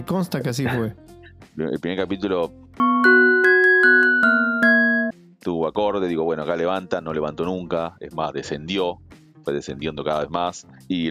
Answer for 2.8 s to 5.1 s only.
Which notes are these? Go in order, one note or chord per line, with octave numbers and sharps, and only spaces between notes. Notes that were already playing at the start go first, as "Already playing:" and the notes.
Already playing: B3 C#6
F#4 F#6
F#4 G#6
G#6
B3 F#6
F#6
A#3 F6
A#3 G#6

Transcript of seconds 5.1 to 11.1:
tuvo acorde, digo, bueno, acá levanta, no levantó nunca, es más, descendió, fue descendiendo cada vez más y